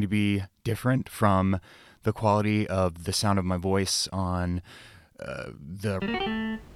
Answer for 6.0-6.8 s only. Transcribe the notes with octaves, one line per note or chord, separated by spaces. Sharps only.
G3
A#3
F#4
G4
A3